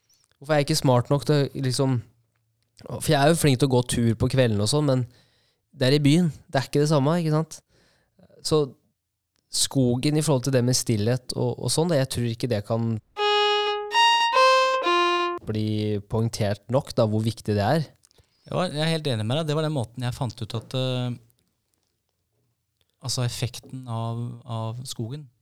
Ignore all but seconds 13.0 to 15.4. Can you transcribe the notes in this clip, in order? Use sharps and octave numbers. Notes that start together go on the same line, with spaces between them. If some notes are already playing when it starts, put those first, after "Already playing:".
G#4
A#5
C5
F4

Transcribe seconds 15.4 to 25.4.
bli poengtert nok, da, hvor viktig det er. Var, jeg er helt enig med deg. Det var den måten jeg fant ut at uh, Altså effekten av, av skogen.